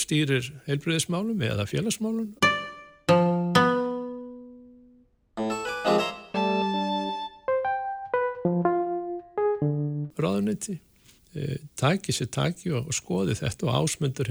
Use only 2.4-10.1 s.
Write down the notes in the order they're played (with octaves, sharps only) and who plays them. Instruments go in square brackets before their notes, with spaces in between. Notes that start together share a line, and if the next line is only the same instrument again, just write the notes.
[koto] D5
F3
B3
[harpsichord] A2
A4 C#6
B4 G#5 D6
D#3 F3 G#3 C4 G4 G#4
C#5 E5 A#5 C6
[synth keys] G3 [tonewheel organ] A3 D5 E6 [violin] A5
[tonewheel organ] D4
[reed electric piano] C5
G5
B4
F3
F4
G#4
D3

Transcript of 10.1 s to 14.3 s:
ráðunetti e, taki sér taki og, og skoði þetta og ásmundur